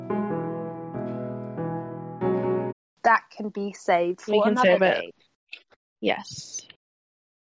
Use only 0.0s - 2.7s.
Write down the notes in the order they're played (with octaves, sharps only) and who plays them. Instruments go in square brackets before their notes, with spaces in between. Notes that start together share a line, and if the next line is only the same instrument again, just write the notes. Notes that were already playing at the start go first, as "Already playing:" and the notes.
Already playing: [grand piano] B2 F#3 E4
[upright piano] G#3
E3
[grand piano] B2 G#3 E4
[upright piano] E3
[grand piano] B2 G#3 C#4 G#4 [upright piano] F#3
[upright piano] F#3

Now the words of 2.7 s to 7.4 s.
that can be saved for We can another save it. Yes.